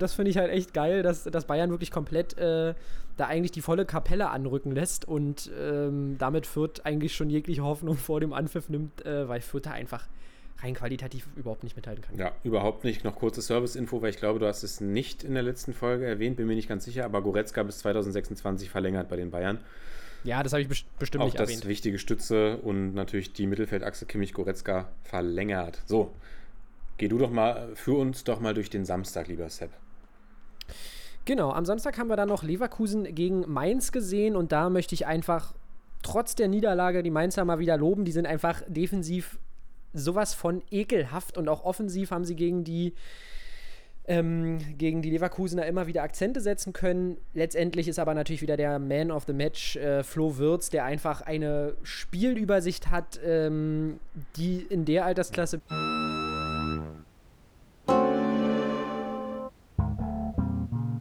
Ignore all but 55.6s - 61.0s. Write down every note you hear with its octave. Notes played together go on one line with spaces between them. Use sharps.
D#2 E6
D3 A3 C4 C#4 F#4 D5
D2 G#2
D1 A3
E2 A#2 G3 C4
A#2 C#3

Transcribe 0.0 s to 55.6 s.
das finde ich halt echt geil, dass, dass Bayern wirklich komplett äh, da eigentlich die volle Kapelle anrücken lässt und ähm, damit Fürth eigentlich schon jegliche Hoffnung vor dem Anpfiff nimmt, äh, weil Fürth einfach rein qualitativ überhaupt nicht mithalten kann. Ja, überhaupt nicht. Noch kurze Service-Info, weil ich glaube, du hast es nicht in der letzten Folge erwähnt, bin mir nicht ganz sicher, aber Goretzka bis 2026 verlängert bei den Bayern. Ja, das habe ich best bestimmt Auch nicht das erwähnt. wichtige Stütze und natürlich die Mittelfeldachse Kimmich-Goretzka verlängert. So, geh du doch mal, führ uns doch mal durch den Samstag, lieber Sepp. Genau, am Samstag haben wir dann noch Leverkusen gegen Mainz gesehen und da möchte ich einfach trotz der Niederlage die Mainzer mal wieder loben. Die sind einfach defensiv sowas von ekelhaft und auch offensiv haben sie gegen die ähm, gegen die Leverkusener immer wieder Akzente setzen können. Letztendlich ist aber natürlich wieder der Man of the Match, äh, Flo Wirtz, der einfach eine Spielübersicht hat, ähm, die in der Altersklasse,